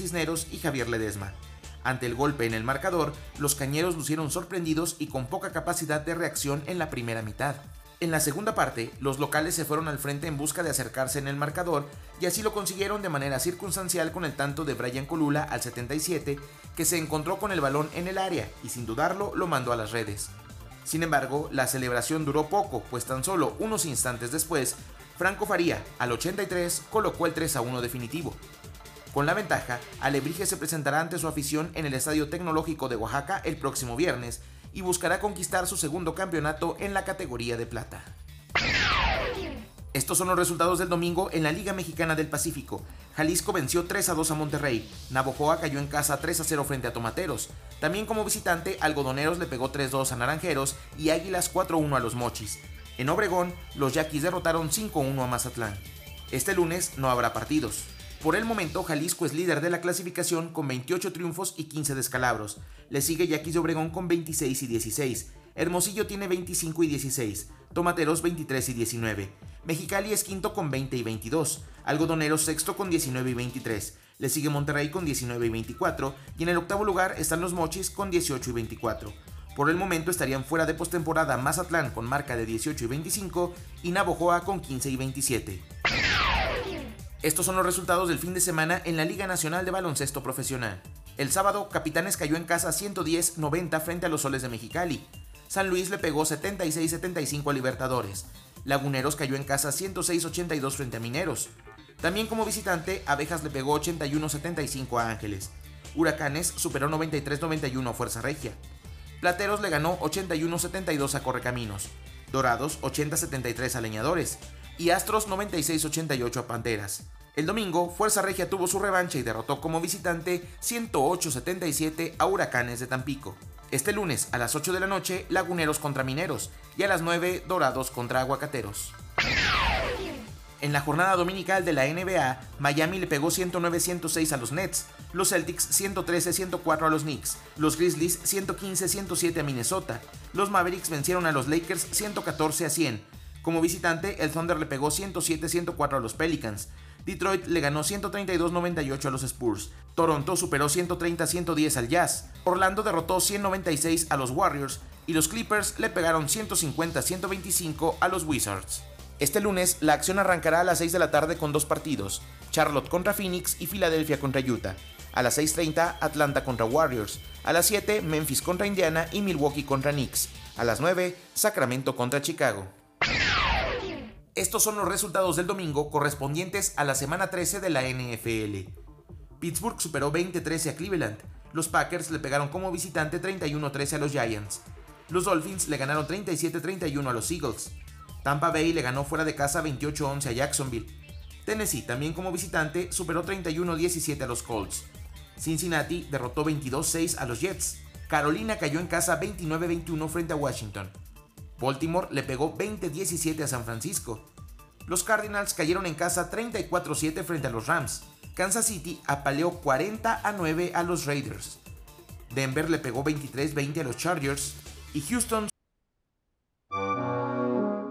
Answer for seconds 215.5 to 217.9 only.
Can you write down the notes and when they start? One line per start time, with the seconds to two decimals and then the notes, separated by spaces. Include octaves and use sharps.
216.72 G2 B4 D6
216.94 B2 C#4
217.54 G#3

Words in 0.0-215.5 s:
Cisneros y Javier Ledesma. Ante el golpe en el marcador, los cañeros lucieron sorprendidos y con poca capacidad de reacción en la primera mitad. En la segunda parte, los locales se fueron al frente en busca de acercarse en el marcador y así lo consiguieron de manera circunstancial con el tanto de Brian Colula al 77, que se encontró con el balón en el área y sin dudarlo lo mandó a las redes. Sin embargo, la celebración duró poco, pues tan solo unos instantes después, Franco Faría, al 83, colocó el 3 a 1 definitivo. Con la ventaja, Alebrije se presentará ante su afición en el Estadio Tecnológico de Oaxaca el próximo viernes y buscará conquistar su segundo campeonato en la categoría de plata. Estos son los resultados del domingo en la Liga Mexicana del Pacífico. Jalisco venció 3 a 2 a Monterrey. Navojoa cayó en casa 3 a 0 frente a Tomateros. También como visitante, Algodoneros le pegó 3 2 a Naranjeros y Águilas 4 1 a los Mochis. En Obregón, los Yaquis derrotaron 5 1 a Mazatlán. Este lunes no habrá partidos. Por el momento, Jalisco es líder de la clasificación con 28 triunfos y 15 descalabros. Le sigue Yaquis de Obregón con 26 y 16. Hermosillo tiene 25 y 16. Tomateros 23 y 19. Mexicali es quinto con 20 y 22, Algodoneros sexto con 19 y 23, le sigue Monterrey con 19 y 24 y en el octavo lugar están los Mochis con 18 y 24. Por el momento estarían fuera de postemporada Mazatlán con marca de 18 y 25 y Navojoa con 15 y 27. Estos son los resultados del fin de semana en la Liga Nacional de Baloncesto Profesional. El sábado, Capitanes cayó en casa 110-90 frente a los Soles de Mexicali. San Luis le pegó 76-75 a Libertadores. Laguneros cayó en casa 106-82 frente a Mineros. También como visitante, Abejas le pegó 81-75 a Ángeles. Huracanes superó 93-91 a Fuerza Regia. Plateros le ganó 81-72 a Correcaminos. Dorados 80-73 a Leñadores. Y Astros 96-88 a Panteras. El domingo, Fuerza Regia tuvo su revancha y derrotó como visitante 108-77 a Huracanes de Tampico. Este lunes a las 8 de la noche, Laguneros contra Mineros y a las 9, Dorados contra Aguacateros. En la jornada dominical de la NBA, Miami le pegó 109-106 a los Nets, los Celtics 113-104 a los Knicks, los Grizzlies 115-107 a Minnesota, los Mavericks vencieron a los Lakers 114 100. Como visitante, el Thunder le pegó 107-104 a los Pelicans, Detroit le ganó 132-98 a los Spurs, Toronto superó 130-110 al Jazz, Orlando derrotó 196 a los Warriors y los Clippers le pegaron 150-125 a los Wizards. Este lunes, la acción arrancará a las 6 de la tarde con dos partidos, Charlotte contra Phoenix y Filadelfia contra Utah. A las 6.30, Atlanta contra Warriors. A las 7, Memphis contra Indiana y Milwaukee contra Knicks. A las 9, Sacramento contra Chicago. Estos son los resultados del domingo correspondientes a la semana 13 de la NFL. Pittsburgh superó 20-13 a Cleveland. Los Packers le pegaron como visitante 31-13 a los Giants. Los Dolphins le ganaron 37-31 a los Eagles. Tampa Bay le ganó fuera de casa 28-11 a Jacksonville. Tennessee, también como visitante, superó 31-17 a los Colts. Cincinnati derrotó 22-6 a los Jets. Carolina cayó en casa 29-21 frente a Washington. Baltimore le pegó 20-17 a San Francisco. Los Cardinals cayeron en casa 34-7 frente a los Rams. Kansas City apaleó 40-9 a los Raiders. Denver le pegó 23-20 a los Chargers. Y Houston